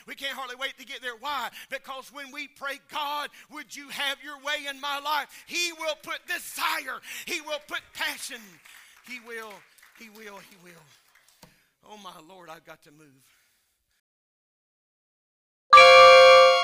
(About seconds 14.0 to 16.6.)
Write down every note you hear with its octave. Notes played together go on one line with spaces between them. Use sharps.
C5 F5 C#6 D6 D7